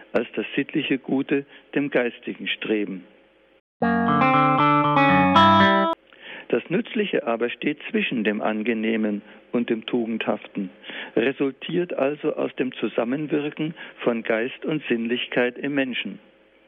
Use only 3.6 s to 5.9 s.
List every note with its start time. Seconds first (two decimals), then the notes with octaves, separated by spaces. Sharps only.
3.82 F#2 A#3
4.08 D3
4.21 C4
4.34 D3
4.58 D3 D4
4.84 D3
4.96 C#4
5.09 F#2
5.35 G2 E4
5.60 G3